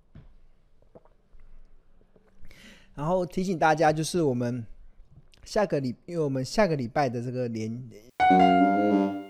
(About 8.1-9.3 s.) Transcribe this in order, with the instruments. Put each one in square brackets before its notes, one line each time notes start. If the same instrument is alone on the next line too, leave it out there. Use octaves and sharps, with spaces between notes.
[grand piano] F#5
[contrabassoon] F#2
[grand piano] F5
[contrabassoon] G2
G#2
G2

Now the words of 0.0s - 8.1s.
然后提醒大家，就是我们下个礼，因为我们下个礼拜的这个年，